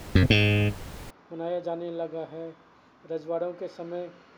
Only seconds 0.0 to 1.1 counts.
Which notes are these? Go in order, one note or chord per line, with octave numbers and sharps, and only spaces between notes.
F#2
C3
G#2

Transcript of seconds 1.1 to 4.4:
मनाया जाने लगा है। रजवाड़ों के समय